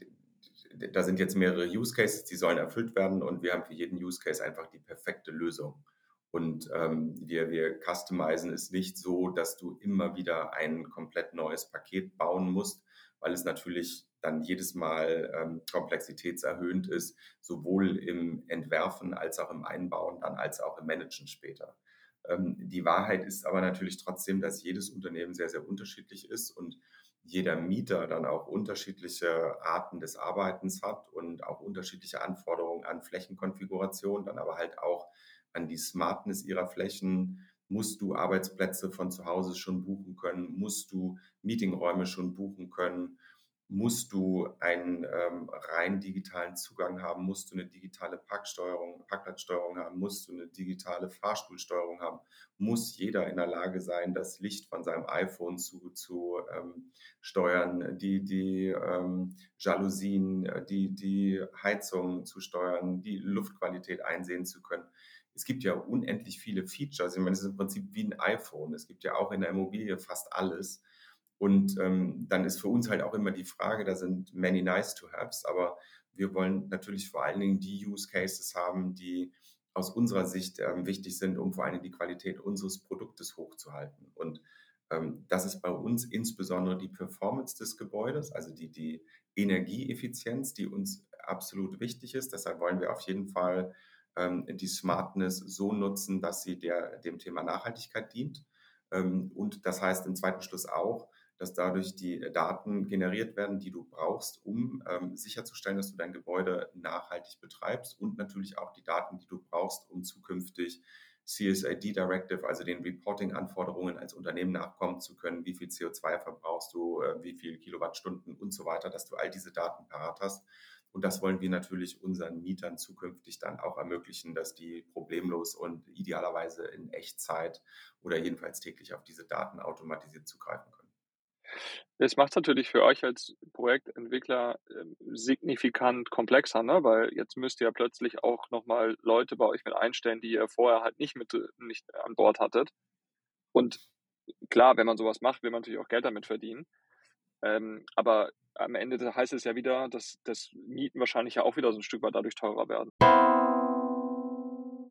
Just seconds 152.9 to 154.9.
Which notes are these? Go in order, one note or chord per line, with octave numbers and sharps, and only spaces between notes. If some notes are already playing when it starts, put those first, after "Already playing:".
B3 C4 E4 F5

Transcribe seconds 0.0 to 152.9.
da sind jetzt mehrere Use Cases, die sollen erfüllt werden und wir haben für jeden Use Case einfach die perfekte Lösung. Und ähm, wir, wir customizen es nicht so, dass du immer wieder ein komplett neues Paket bauen musst, weil es natürlich dann jedes Mal ähm, komplexitätserhöhend ist, sowohl im Entwerfen als auch im Einbauen, dann als auch im Managen später. Ähm, die Wahrheit ist aber natürlich trotzdem, dass jedes Unternehmen sehr, sehr unterschiedlich ist und jeder Mieter dann auch unterschiedliche Arten des Arbeitens hat und auch unterschiedliche Anforderungen an Flächenkonfiguration, dann aber halt auch an die Smartness ihrer Flächen. Musst du Arbeitsplätze von zu Hause schon buchen können? Musst du Meetingräume schon buchen können? Musst du einen ähm, rein digitalen Zugang haben, musst du eine digitale Parksteuerung, Parkplatzsteuerung haben, musst du eine digitale Fahrstuhlsteuerung haben, muss jeder in der Lage sein, das Licht von seinem iPhone zu, zu ähm, steuern, die, die ähm, Jalousien, die, die Heizung zu steuern, die Luftqualität einsehen zu können. Es gibt ja unendlich viele Features. Ich meine, es ist im Prinzip wie ein iPhone. Es gibt ja auch in der Immobilie fast alles. Und ähm, dann ist für uns halt auch immer die Frage, da sind many nice to haves, aber wir wollen natürlich vor allen Dingen die Use Cases haben, die aus unserer Sicht ähm, wichtig sind, um vor allen Dingen die Qualität unseres Produktes hochzuhalten. Und ähm, das ist bei uns insbesondere die Performance des Gebäudes, also die, die Energieeffizienz, die uns absolut wichtig ist. Deshalb wollen wir auf jeden Fall ähm, die Smartness so nutzen, dass sie der, dem Thema Nachhaltigkeit dient. Ähm, und das heißt im zweiten Schluss auch, dass dadurch die Daten generiert werden, die du brauchst, um ähm, sicherzustellen, dass du dein Gebäude nachhaltig betreibst und natürlich auch die Daten, die du brauchst, um zukünftig CSID Directive, also den Reporting-Anforderungen als Unternehmen nachkommen zu können, wie viel CO2 verbrauchst du, äh, wie viel Kilowattstunden und so weiter, dass du all diese Daten parat hast. Und das wollen wir natürlich unseren Mietern zukünftig dann auch ermöglichen, dass die problemlos und idealerweise in Echtzeit oder jedenfalls täglich auf diese Daten automatisiert zugreifen können. Es macht es natürlich für euch als Projektentwickler äh, signifikant komplexer, ne? weil jetzt müsst ihr ja plötzlich auch nochmal Leute bei euch mit einstellen, die ihr vorher halt nicht mit nicht an Bord hattet. Und klar, wenn man sowas macht, will man natürlich auch Geld damit verdienen. Ähm, aber am Ende heißt es ja wieder, dass das Mieten wahrscheinlich ja auch wieder so ein Stück weit dadurch teurer werden.